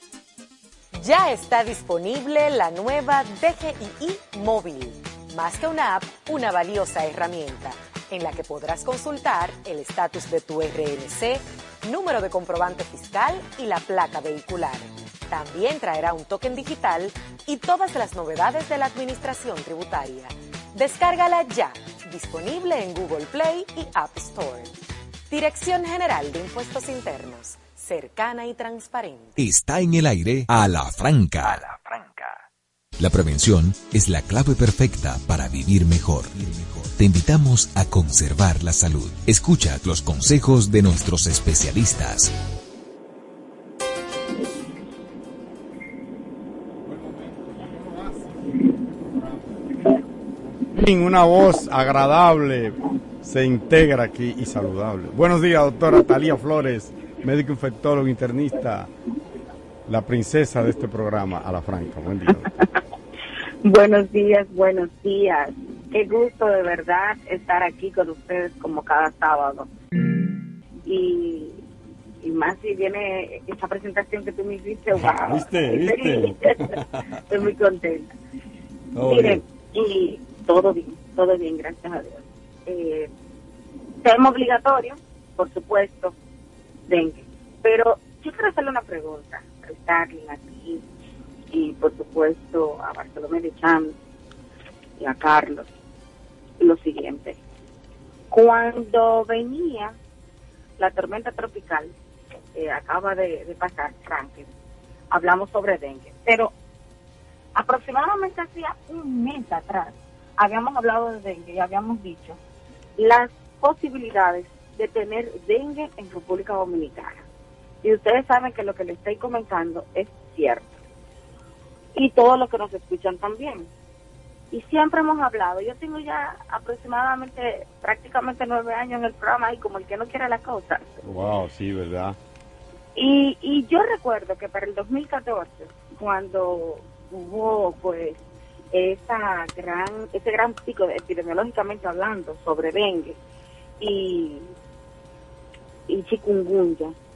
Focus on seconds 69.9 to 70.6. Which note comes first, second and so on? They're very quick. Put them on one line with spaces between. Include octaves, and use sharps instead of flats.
F3 A#3 C#3 G3